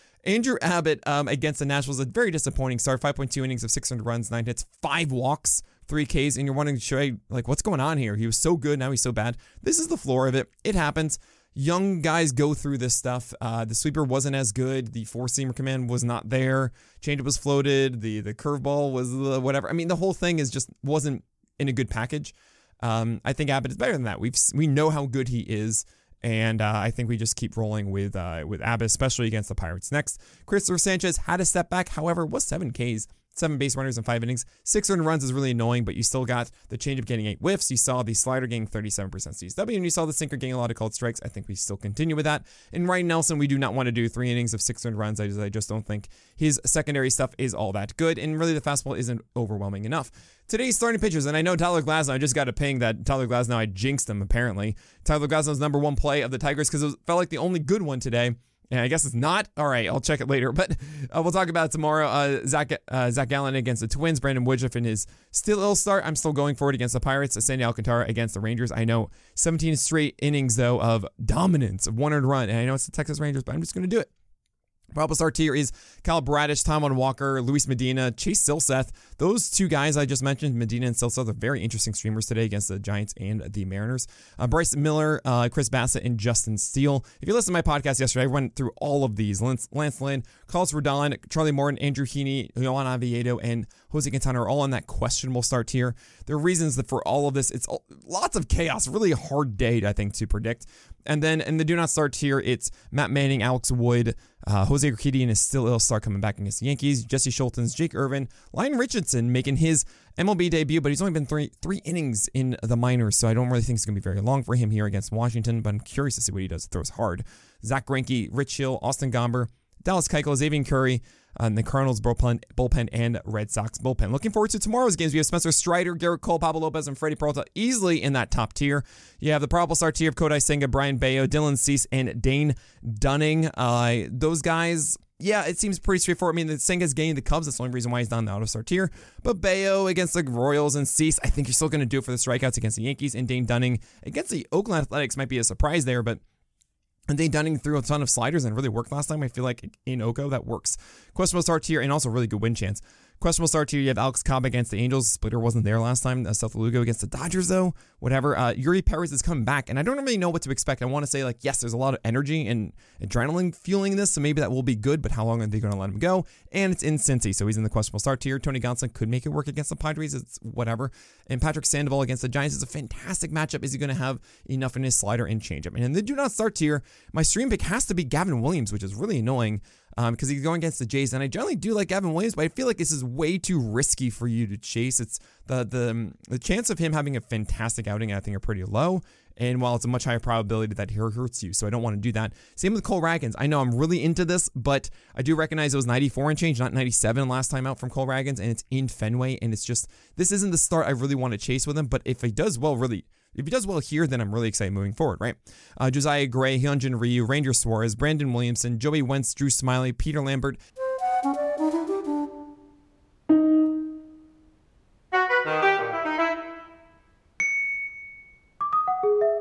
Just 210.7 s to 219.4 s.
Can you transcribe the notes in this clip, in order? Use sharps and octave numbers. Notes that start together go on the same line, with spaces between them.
C5
F#5
C#4
D5
D#4
E4
G4
D4
D#4
F#4
B4
D#3
G4
A#2
E4
D#4
E4
C#7
D6
D#6
F#5
G#4
E5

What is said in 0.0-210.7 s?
Andrew Abbott um, against the Nationals, a very disappointing start. 5.2 innings of 600 runs, nine hits, five walks, three Ks, and you're wondering, should I, like, what's going on here? He was so good, now he's so bad. This is the floor of it. It happens. Young guys go through this stuff. Uh, the sweeper wasn't as good. The four seamer command was not there. Changeup was floated. The the curveball was the whatever. I mean, the whole thing is just wasn't in a good package. Um, I think Abbott is better than that. We've we know how good he is. And uh, I think we just keep rolling with uh, with Abbott, especially against the Pirates. Next, Christopher Sanchez had a step back, however, was seven Ks seven base runners in five innings. Six earned runs is really annoying, but you still got the changeup getting eight whiffs. You saw the slider getting 37% CSW, and you saw the sinker getting a lot of called strikes. I think we still continue with that. And Ryne Nelson, we do not want to do three innings of six earned runs. I just, I just don't think his secondary stuff is all that good, and really the fastball isn't overwhelming enough. Today's starting pitchers, and I know Tyler Glasnow, I just got a ping that Tyler Glasnow, I jinxed him apparently. Tyler Glasnow's number one play of the Tigers because it felt like the only good one today. And I guess it's not. All right, I'll check it later. But uh, we'll talk about it tomorrow. Uh, Zach uh, Zach Gallen against the Twins. Brandon Woodruff in his still ill start. I'm still going for it against the Pirates. Sandy Alcantara against the Rangers. I know 17 straight innings though of dominance of one earned run. And I know it's the Texas Rangers, but I'm just going to do it. Start tier is Kyle Bradish, Taijuan Walker, Luis Medina, Chase Silseth. Those two guys I just mentioned, Medina and Silseth, are very interesting streamers today against the Giants and the Mariners. Uh, Bryce Miller, uh, Chris Bassitt, and Justin Steele. If you listened to my podcast yesterday, I went through all of these. Lance, Lance Lynn, Carlos Rodon, Charlie Morton, Andrew Heaney, Johan Oviedo, and Jose Quintana are all on that questionable start tier. There are reasons that for all of this, it's lots of chaos. Really hard day, I think, to predict. And then in the do not start tier, it's Matt Manning, Alex Wood, uh, Jose Urquidy is still ill start coming back against the Yankees. Jesse Scholtens, Jake Irvin, Lyon Richardson making his MLB debut, but he's only been three three innings in the minors, so I don't really think it's going to be very long for him here against Washington. But I'm curious to see what he does. Throws hard. Zach Greinke, Rich Hill, Austin Gomber, Dallas Keuchel, Xzavier Curry, and the Cardinals bullpen, bullpen and Red Sox bullpen. Looking forward to tomorrow's games. We have Spencer Strider, Gerrit Cole, Pablo Lopez, and Freddie Peralta easily in that top tier. You have the probable start tier of Kodai Senga, Brayan Bello, Dylan Cease, and Dane Dunning. Uh, those guys yeah, it seems pretty straightforward. I mean, the Senga's getting the Cubs. That's the only reason why he's not in the auto start tier. But Bello against the Royals and Cease, I think you're still going to do it for the strikeouts against the Yankees. And Dane Dunning against the Oakland Athletics might be a surprise there, but and Dane Dunning through a ton of sliders and really worked last time. I feel like in Oko that works. Quest Questionable start tier and also really good win chance. Questionable start here. You have Alex Cobb against the Angels. Splitter wasn't there last time. Uh, Seth Lugo against the Dodgers, though. Whatever. Uh, Eury Perez is coming back, and I don't really know what to expect. I want to say, like, yes, there's a lot of energy and adrenaline fueling this, so maybe that will be good, but how long are they going to let him go? And it's in Cincy, so he's in the questionable start tier. Tony Gonsolin could make it work against the Padres. It's whatever. And Patrick Sandoval against the Giants is a fantastic matchup. Is he going to have enough in his slider and changeup? And in the do not start tier, my stream pick has to be Gavin Williams, which is really annoying because um, he's going against the Jays. And I generally do like Gavin Williams, but I feel like this is way too risky for you to chase. It's the the the chance of him having a fantastic outing, I think, are pretty low. And while it's a much higher probability that he hurts you, so I don't want to do that. Same with Cole Ragans. I know I'm really into this, but I do recognize it was 94 and change, not 97 last time out from Cole Ragans, and it's in Fenway, and it's just this isn't the start I really want to chase with him. But if he does well, really if he does well here, then I'm really excited moving forward, right? Uh, Josiah Gray, Hyunjin Ryu, Ranger Suarez, Brandon Williamson, Joey Wentz, Drew Smyly, Peter Lambert,